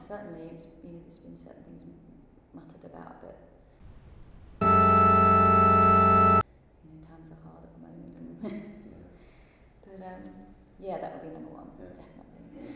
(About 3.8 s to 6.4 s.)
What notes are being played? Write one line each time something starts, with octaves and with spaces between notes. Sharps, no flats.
F#2 G3 G#3 A4 E5 E6